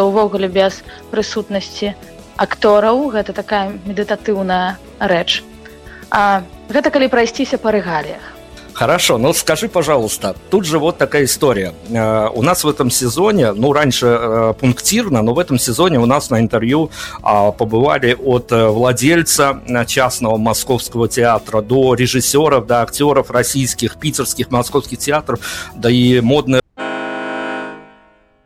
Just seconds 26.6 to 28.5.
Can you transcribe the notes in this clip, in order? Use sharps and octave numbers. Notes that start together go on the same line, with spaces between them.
D#3 G#3 C4 E4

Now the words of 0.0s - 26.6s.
ўвогуле без прысутнасці актораў гэта такая медытатыўная рэч а, гэта калі прайсціся па рэгаліях Хорошо, ну скажи, пожалуйста, тут же вот такая история. Э, у нас в этом сезоне, ну раньше э, пунктирно, но в этом сезоне у нас на интервью э, побывали от э, владельца частного московского театра до режиссеров, до актеров российских, питерских, московских театров, да и модный